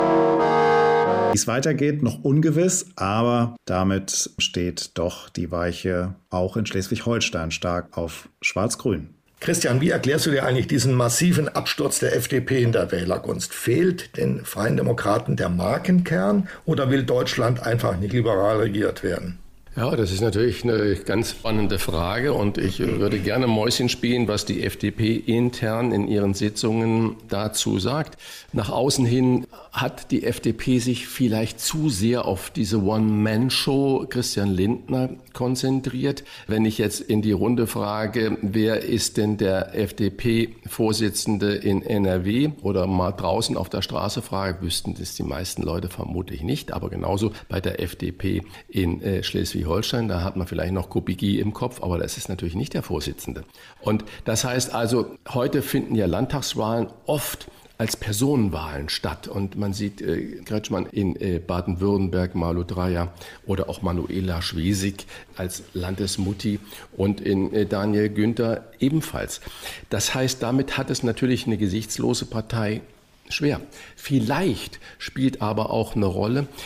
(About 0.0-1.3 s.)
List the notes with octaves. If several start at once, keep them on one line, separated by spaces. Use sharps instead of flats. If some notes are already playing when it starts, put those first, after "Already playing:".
Already playing: D#3 F#3 A#3 E4
D#3 A#3 D#4 G#4
G#2 F#3 A#3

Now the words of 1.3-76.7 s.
es weitergeht, noch ungewiss, aber damit steht doch die Weiche auch in Schleswig-Holstein stark auf Schwarz-Grün. Christian, wie erklärst du dir eigentlich diesen massiven Absturz der FDP in der Wählergunst? Fehlt den Freien Demokraten der Markenkern oder will Deutschland einfach nicht liberal regiert werden? Ja, das ist natürlich eine ganz spannende Frage und ich würde gerne Mäuschen spielen, was die FDP intern in ihren Sitzungen dazu sagt. Nach außen hin hat die FDP sich vielleicht zu sehr auf diese One-Man-Show Christian Lindner konzentriert. Wenn ich jetzt in die Runde frage, wer ist denn der FDP-Vorsitzende in NRW oder mal draußen auf der Straße frage, wüssten das die meisten Leute vermutlich nicht, aber genauso bei der FDP in äh, Schleswig Schleswig-Holstein, da hat man vielleicht noch Kubicki im Kopf, aber das ist natürlich nicht der Vorsitzende. Und das heißt also, heute finden ja Landtagswahlen oft als Personenwahlen statt. Und man sieht äh, Kretschmann in äh, Baden-Württemberg, Malu Dreyer oder auch Manuela Schwesig als Landesmutti und in äh, Daniel Günther ebenfalls. Das heißt, damit hat es natürlich eine gesichtslose Partei schwer. Vielleicht spielt aber auch eine Rolle,